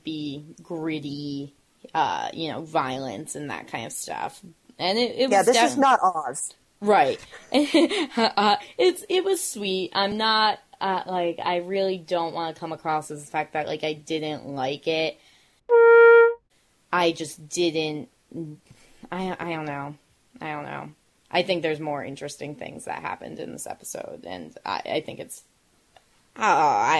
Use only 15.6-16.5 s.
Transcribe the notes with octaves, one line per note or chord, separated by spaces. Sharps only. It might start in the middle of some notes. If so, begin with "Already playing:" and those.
A#4